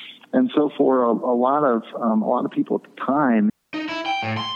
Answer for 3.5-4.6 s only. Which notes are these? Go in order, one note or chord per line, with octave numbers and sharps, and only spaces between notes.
D#4
E4
G5
A2
C6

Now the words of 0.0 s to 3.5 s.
And so for a, a lot of um, a lot of people at the time,